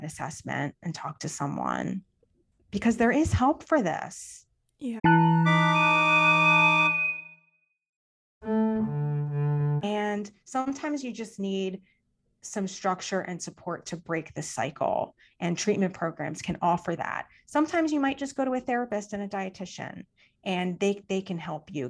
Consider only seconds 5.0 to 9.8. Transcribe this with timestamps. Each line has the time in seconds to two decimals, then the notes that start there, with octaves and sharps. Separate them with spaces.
5.04 E3 A5 A#5 F#6
5.46 D#4 D6 B6
5.74 D#7
8.43 A3
8.84 D3
9.31 D3